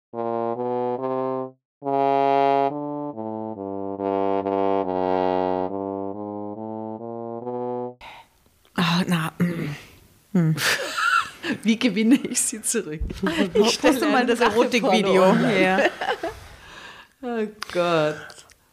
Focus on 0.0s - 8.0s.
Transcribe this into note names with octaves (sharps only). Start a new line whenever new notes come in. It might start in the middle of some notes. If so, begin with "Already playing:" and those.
A#2
B2
C3
C#3
D3
A2
G2
G2
G2
F#2
G2
G#2
A2
A#2
B2